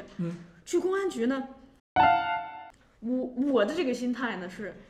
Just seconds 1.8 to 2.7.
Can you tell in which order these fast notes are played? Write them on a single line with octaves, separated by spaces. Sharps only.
F#5 A5 F5